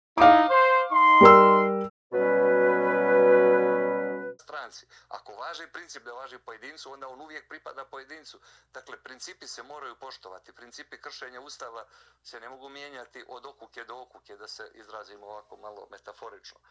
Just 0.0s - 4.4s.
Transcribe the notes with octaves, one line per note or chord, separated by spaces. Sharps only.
D#4 E4 F5 D6
C5
D#4 C6
G3 A#4 E6
B2 F#3 G3 C#4 B4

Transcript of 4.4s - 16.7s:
stranci. Ako važi princip da važi pojedincu, onda on uvijek pripada pojedincu. Dakle, principi se moraju poštovati. Principi kršenja ustava se ne mogu mijenjati od okuke do okuke, da se izrazimo ovako malo metaforično.